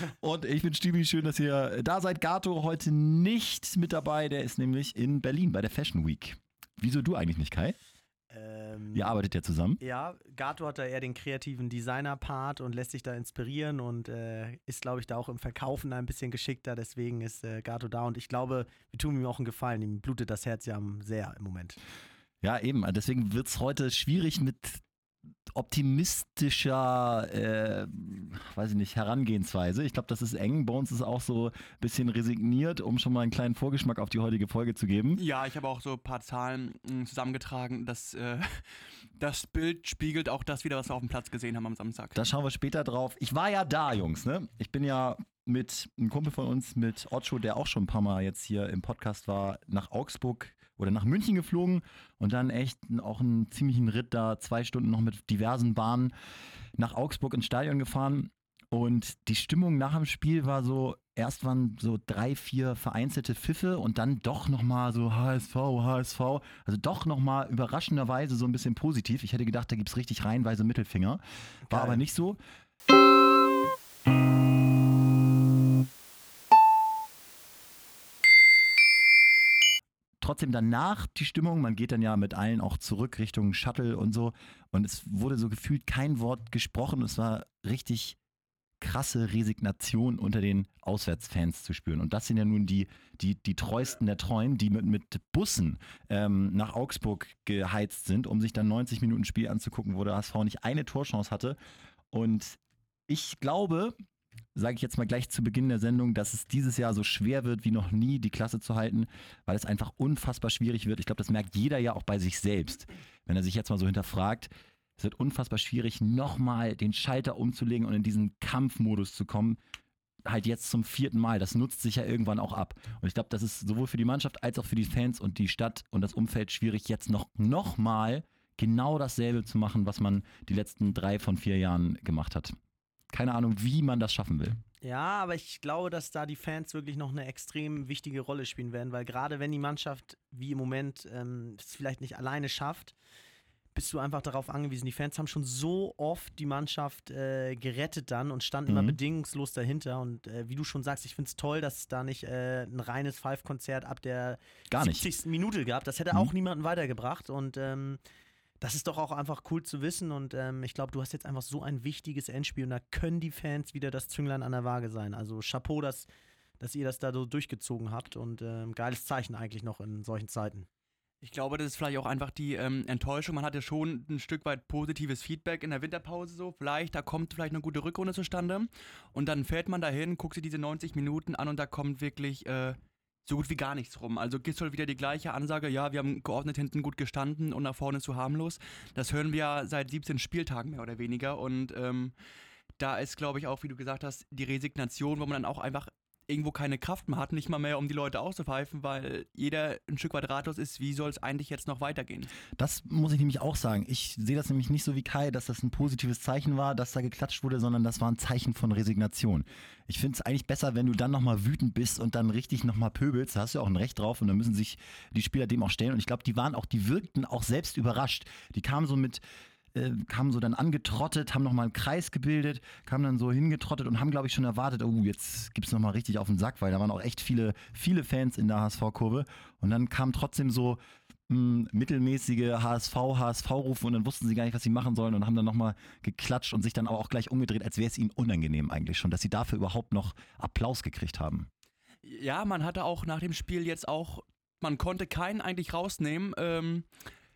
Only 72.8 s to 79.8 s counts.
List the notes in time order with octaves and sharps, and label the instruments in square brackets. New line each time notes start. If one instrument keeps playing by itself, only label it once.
[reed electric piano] C#4 G4 [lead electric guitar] C5 [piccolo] E6
[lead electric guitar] C3 D#4
[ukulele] A5
[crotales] C7
D7
F#7